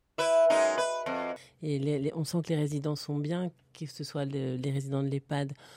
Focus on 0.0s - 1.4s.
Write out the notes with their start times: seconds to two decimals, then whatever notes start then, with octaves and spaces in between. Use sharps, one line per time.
0.18 E4 B4 E5
0.50 F#2 G#3 D#4
0.78 B4
1.06 F2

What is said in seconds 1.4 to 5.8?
Et on sent que les résidents sont bien, que ce soit les résidents de l'EHPAD